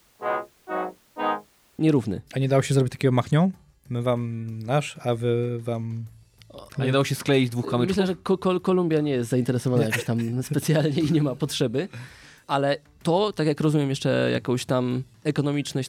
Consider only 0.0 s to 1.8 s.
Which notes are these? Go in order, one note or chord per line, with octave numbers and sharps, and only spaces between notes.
C#2 B2 G#3
G#1 G#2 F#3 D#4 F#4
G#2 D#3 G#3 B3 D#4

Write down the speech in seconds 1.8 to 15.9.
nierówny. A nie dało się zrobić takiego machnią? My wam nasz, a wy wam... A nie dało się skleić dwóch kamyczków? Myślę, że Ko- Kol- Kolumbia nie jest zainteresowana jakoś tam specjalnie i nie ma potrzeby, ale to, tak jak rozumiem jeszcze jakąś tam ekonomiczność